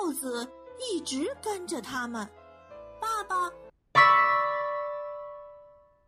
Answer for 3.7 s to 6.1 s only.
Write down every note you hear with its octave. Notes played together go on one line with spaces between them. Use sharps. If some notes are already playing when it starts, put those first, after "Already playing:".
D5 B5 C#6 E6 B6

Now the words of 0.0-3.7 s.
子一直跟着他们。爸爸，